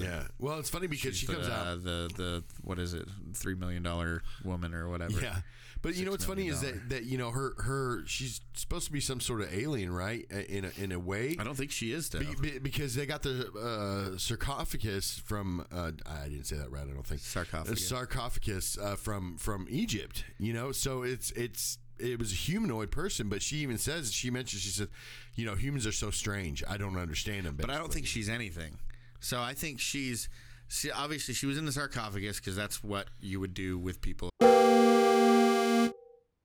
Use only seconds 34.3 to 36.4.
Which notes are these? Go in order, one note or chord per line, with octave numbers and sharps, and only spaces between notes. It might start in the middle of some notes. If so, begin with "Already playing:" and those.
A#3 G4 A#4 B4 G5